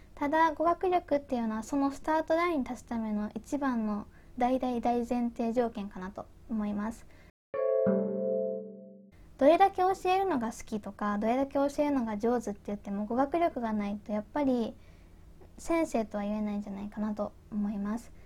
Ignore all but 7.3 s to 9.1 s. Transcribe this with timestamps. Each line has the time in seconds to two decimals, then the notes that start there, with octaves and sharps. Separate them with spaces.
7.54 A4 C5 C#5 E5
7.86 G3 A3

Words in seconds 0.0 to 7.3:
ただ語学力っていうのはそのスタートラインに立つための一番の大大大前提条件かなと思います。